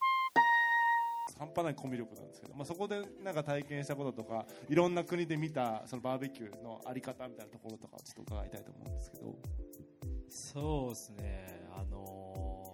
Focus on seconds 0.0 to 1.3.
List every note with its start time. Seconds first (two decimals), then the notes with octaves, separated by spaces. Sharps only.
0.01 C6
0.36 A#5 A#6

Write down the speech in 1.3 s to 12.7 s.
半端ないコミュ力なんですけど、まあ、そこでなんか体験したこととかいろんな国で見たそのバーベキューのあり方みたいなところとかをちょっと伺いたいと思うんですけど。そうですね、あのー